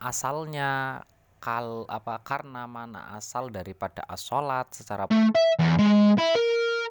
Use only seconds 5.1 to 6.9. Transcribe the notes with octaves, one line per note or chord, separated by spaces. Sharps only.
A3
E5
E2
G#3
E4
A#4